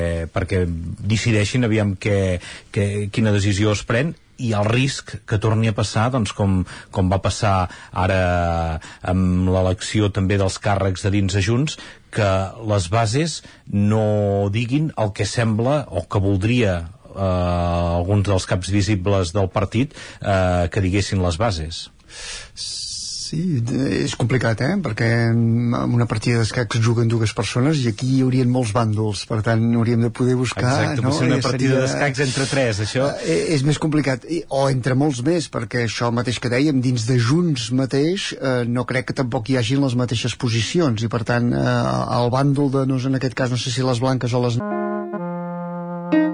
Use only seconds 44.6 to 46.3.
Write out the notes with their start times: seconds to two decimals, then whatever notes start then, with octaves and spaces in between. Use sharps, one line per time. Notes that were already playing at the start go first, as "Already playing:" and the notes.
Already playing: G#3
44.71 F4
45.13 G#3
45.18 F3
46.12 D#4